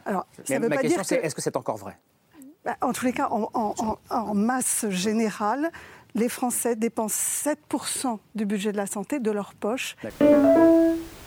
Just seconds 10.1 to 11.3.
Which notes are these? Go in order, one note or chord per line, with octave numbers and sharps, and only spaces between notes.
D4
C#4
E5
E4